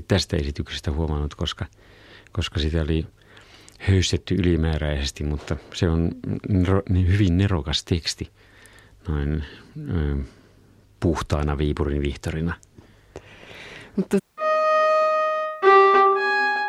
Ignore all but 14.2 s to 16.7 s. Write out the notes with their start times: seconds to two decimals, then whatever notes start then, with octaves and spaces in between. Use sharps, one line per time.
14.40 D#5
15.63 G4
16.16 G#5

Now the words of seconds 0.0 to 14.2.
tästä esityksestä huomannut, koska, koska sitä oli höystetty ylimääräisesti, mutta se on hyvin nerokas teksti noin ö, puhtaana Viipurin vihtorina. Mutta